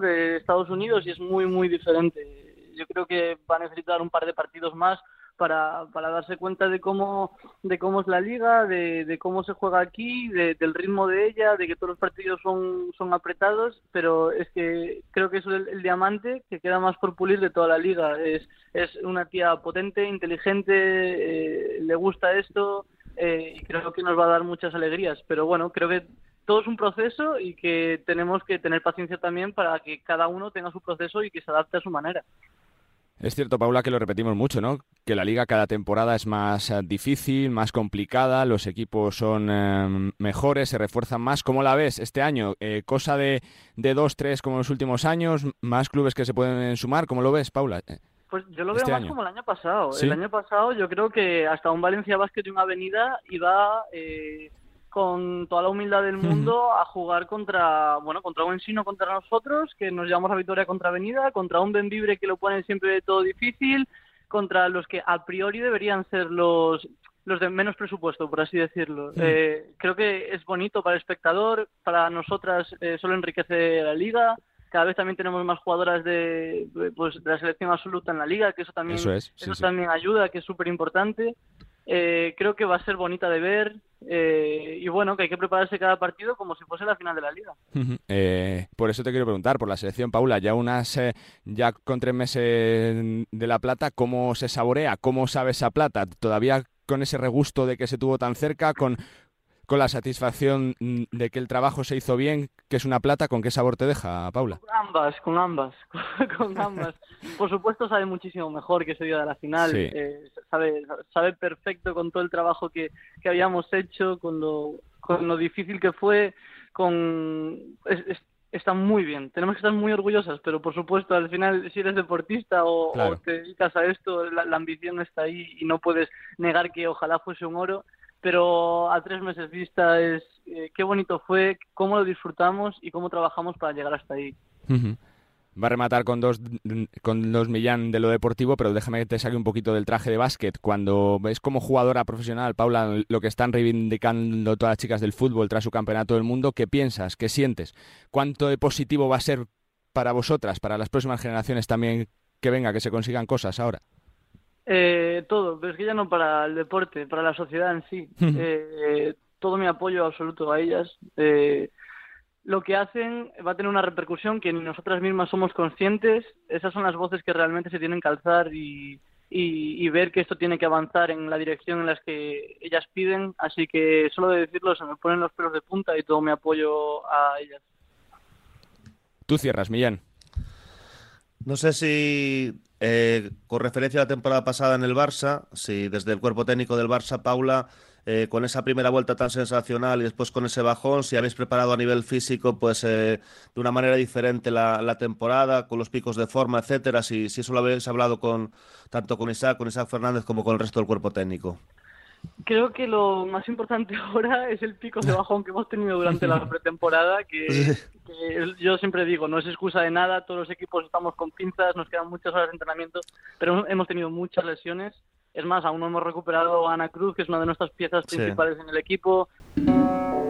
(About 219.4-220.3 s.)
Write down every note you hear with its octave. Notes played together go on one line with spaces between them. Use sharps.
D4
F#3 C4
D3